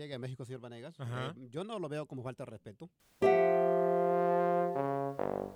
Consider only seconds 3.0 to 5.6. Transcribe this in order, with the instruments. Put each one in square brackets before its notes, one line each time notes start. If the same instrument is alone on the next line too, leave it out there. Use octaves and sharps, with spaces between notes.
[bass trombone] F3 [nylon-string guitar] G4 E5 F#5
[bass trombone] C#3
G1